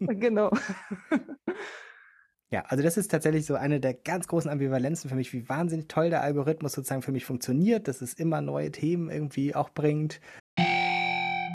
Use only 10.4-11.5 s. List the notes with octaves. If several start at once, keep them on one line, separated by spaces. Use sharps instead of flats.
F3 F#5 G5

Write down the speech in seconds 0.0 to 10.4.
Genau. Ja, also das ist tatsächlich so eine der ganz großen Ambivalenzen für mich, wie wahnsinnig toll der Algorithmus sozusagen für mich funktioniert, dass es immer neue Themen irgendwie auch bringt.